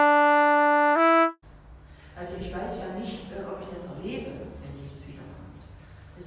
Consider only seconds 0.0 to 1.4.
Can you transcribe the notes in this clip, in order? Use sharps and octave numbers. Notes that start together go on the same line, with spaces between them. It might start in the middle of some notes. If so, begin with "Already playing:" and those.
Already playing: D4
E4